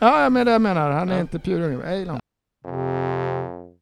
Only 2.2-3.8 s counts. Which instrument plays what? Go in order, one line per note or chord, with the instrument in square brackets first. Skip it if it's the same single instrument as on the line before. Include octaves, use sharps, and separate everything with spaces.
[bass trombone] F2 [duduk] C3